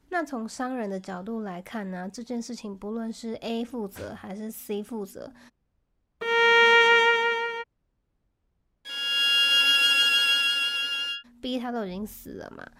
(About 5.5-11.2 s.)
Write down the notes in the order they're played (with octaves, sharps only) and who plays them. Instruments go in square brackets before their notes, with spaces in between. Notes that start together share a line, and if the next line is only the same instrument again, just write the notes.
[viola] A#4
[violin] F6 G#6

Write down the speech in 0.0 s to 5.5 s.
那从商人的角度来看呢，这件事情不论是 A 负责还是 C 负责